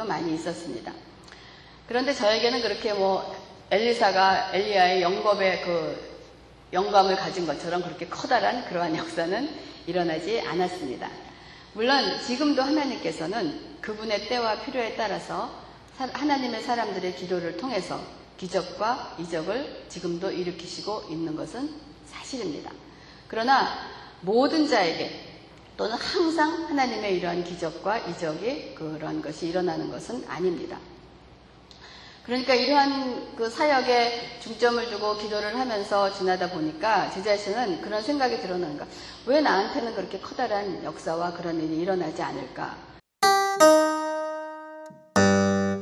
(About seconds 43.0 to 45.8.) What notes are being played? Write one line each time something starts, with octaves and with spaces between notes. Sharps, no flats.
G4
D#4
G2